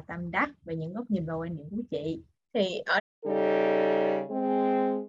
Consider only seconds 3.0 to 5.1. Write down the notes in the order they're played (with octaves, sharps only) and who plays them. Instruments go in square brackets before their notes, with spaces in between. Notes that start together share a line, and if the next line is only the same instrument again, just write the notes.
[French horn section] C#3 G3 D#4 A4
G#3 C4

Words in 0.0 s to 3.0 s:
tâm đắc về những góc nhìn và quan điểm của chị. Thì ở